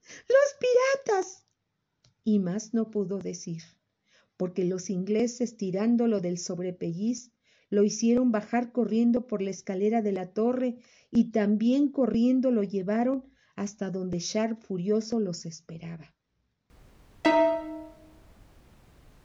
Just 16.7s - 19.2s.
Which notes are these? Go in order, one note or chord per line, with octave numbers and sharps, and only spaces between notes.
D#4 E5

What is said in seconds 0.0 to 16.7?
Los piratas. Y más no pudo decir, porque los ingleses tirándolo del sobrepelliz lo hicieron bajar corriendo por la escalera de la torre y también corriendo lo llevaron hasta donde Sharp furioso los esperaba.